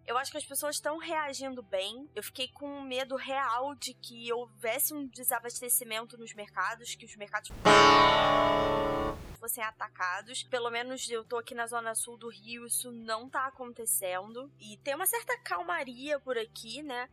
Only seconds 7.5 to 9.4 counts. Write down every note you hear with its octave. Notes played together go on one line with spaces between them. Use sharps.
A2 D3 G#3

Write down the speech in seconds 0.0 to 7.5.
Eu acho que as pessoas estão reagindo bem. Eu fiquei com medo real de que houvesse um desabastecimento nos mercados, que os mercados